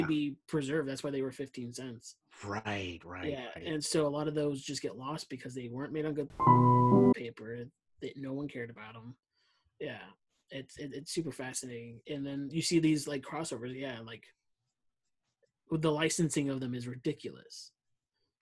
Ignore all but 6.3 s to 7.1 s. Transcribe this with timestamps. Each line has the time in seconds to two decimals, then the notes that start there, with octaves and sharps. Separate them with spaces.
6.40 C6
6.46 B2 B5
6.92 G3 B3